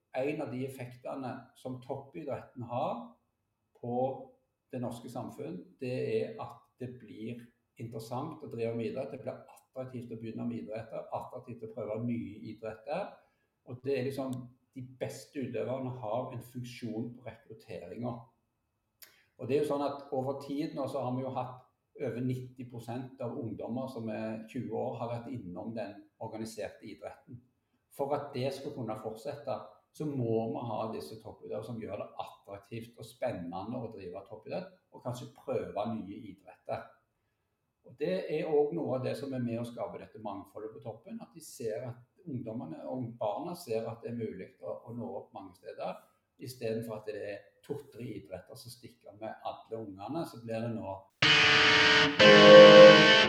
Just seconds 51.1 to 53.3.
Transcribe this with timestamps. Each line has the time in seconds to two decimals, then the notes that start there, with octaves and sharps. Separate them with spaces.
51.23 D3 D#4
52.20 D#3 E3 G#3 A3 F#4 C5